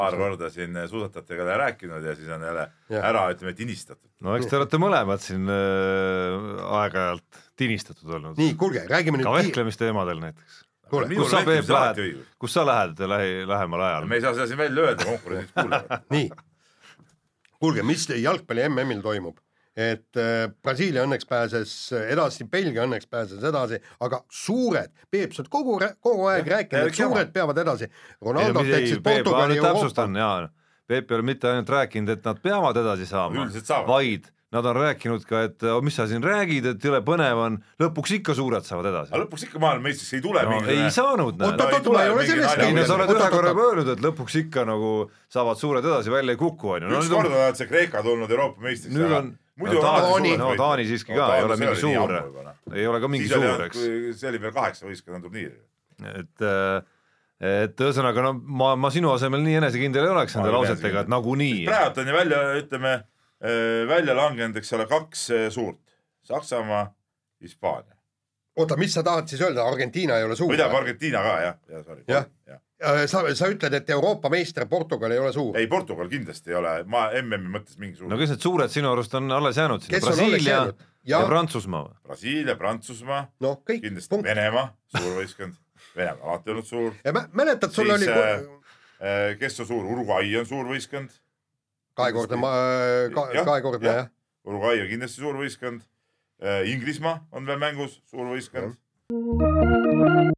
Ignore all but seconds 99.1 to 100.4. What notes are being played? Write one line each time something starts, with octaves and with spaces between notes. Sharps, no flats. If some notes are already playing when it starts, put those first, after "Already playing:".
Already playing: A#3
D#2
D#4 D#5
A#3 F4 F5
D#4 D#5
D#3
F4 F5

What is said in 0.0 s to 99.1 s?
paar korda siin suusatajatega rääkinud ja siis on jälle ja. ära, ütleme, tinistatud. no eks te olete mõlemad siin äh, aeg-ajalt tinistatud olnud. nii, kuulge, räägime nüüd. ka vehklemisteemadel näiteks. kus sa, Peep, lähed, kus sa lähed lähi, lähemal ajal? me ei saa seda siin välja öelda, konkurendid kuulevad. nii, kuulge, mis jalgpalli MM-il toimub? Et äh, Brasiilia õnneks pääses edasi, Belgia õnneks pääses edasi, aga suured, Peep, sa oled kogu, kogu aeg rääkinud, et suured jama. peavad edasi. Ronaldo teeksid Portugali Euroopa. Peep ei ole mitte ainult rääkinud, et nad peavad edasi saama, vaid nad on rääkinud ka, et oh, mis sa siin räägid, et jõle põnev on, lõpuks ikka suured saavad edasi. aga lõpuks ikka maailmameistriks ei tule no, ei saanud, näed. oot-oot-oot, ei ole sellest ei no sa oled ühe korra juba öelnud, et lõpuks ikka nagu saavad suured edasi, välja ei kuku, on ju. üks kord on see Kreeka tulnud Euroopa meistriks. nüüd on muidu no, Taani, no Taani siiski ka, ei ole mingi suur, ei ole ka mingi suur, eks. see oli veel kaheksa võistkonna turniir. et äh, et ühesõnaga no ma, ma sinu asemel nii enesekindel ei oleks nende lausetega, et nagunii. praegu on ju välja, ütleme Äh, välja langenud, eks ole, kaks äh, suurt, Saksamaa, Hispaania. oota, mis sa tahad siis öelda, Argentiina ei ole suur? või tähendab Argentiina ka jah, jah, sorry. jah ja. Ja., sa, sa ütled, et Euroopa meister Portugal ei ole suur? ei, Portugal kindlasti ei ole, ma MM-i mõttes mingi suur. no kes need suured sinu arust on alles jäänud sinna, Brasiilia ja, ja Prantsusmaa või? Brasiilia, Prantsusmaa no,, kindlasti punkt. Venemaa, suur võistkond, Venemaa alati olnud suur. ja mäletad, sul siis, oli äh, kes on suur, Uruguay on suur võistkond kahekordne ma- ka,, kahekordne jah ja.. Uruguay on kindlasti suur võistkond. Äh, Inglismaa on veel mängus, suur võistkond,